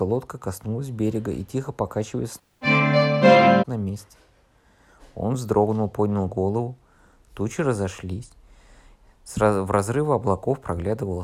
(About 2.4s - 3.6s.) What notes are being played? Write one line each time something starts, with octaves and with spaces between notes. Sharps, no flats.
D3 A3 C4 D5
D5
A2 G3 C4 F4 C5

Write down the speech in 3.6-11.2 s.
на месте. Он вздрогнул, поднял голову, тучи разошлись. В разрывы облаков проглядывало